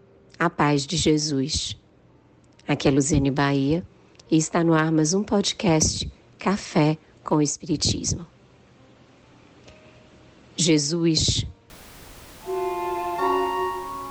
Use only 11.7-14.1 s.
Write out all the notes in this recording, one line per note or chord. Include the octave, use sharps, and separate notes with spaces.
F4 F#4 A5
C#4 F#4 A#5 B5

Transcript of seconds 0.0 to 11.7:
a paz de Jesus. Aqui é Luziane Bahia e está no ar mais um podcast Café com o Espiritismo. Jesus,